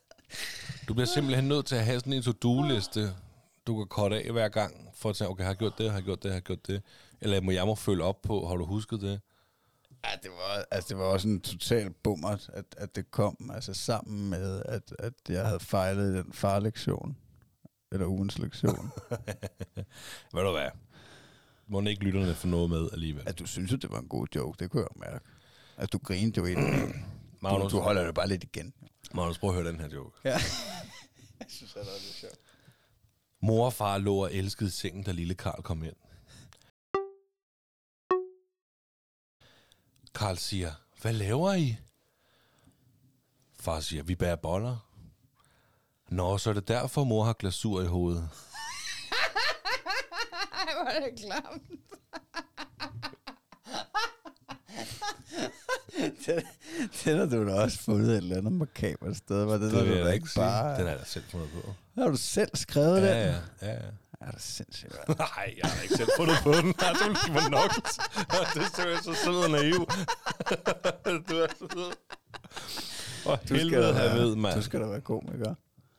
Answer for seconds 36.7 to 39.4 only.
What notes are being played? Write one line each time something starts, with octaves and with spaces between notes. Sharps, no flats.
G4
F#4